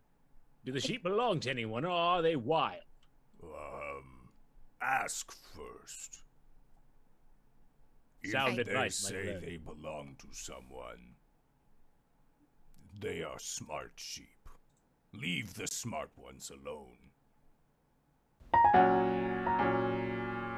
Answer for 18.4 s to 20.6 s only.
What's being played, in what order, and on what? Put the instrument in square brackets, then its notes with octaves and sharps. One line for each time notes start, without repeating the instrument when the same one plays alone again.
[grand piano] A#5
G#5
[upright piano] A#2 F#3 C#4 [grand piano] F#5
[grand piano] A#5
[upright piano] A#2 F#3 C#4 [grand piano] G#5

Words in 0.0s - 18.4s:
Do the sheep belong to anyone, or are they wild? Um, ask first. Sound if they advice, my say they belong to someone, they are smart sheep. Leave the smart ones alone.